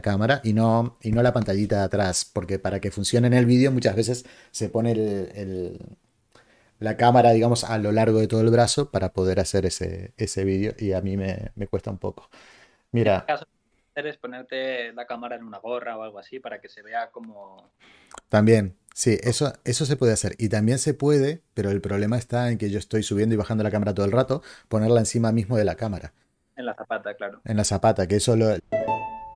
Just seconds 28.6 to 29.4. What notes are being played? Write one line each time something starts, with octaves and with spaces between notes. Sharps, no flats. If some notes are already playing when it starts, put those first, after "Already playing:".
E5
C#5
A5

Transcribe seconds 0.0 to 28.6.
cámara y no, y no la pantallita de atrás, porque para que funcione en el vídeo muchas veces se pone el, el, la cámara, digamos, a lo largo de todo el brazo para poder hacer ese, ese vídeo y a mí me, me cuesta un poco. Mira es ponerte la cámara en una gorra o algo así para que se vea como... También, sí, eso, eso se puede hacer. Y también se puede, pero el problema está en que yo estoy subiendo y bajando la cámara todo el rato, ponerla encima mismo de la cámara. En la zapata, claro. En la zapata, que eso lo,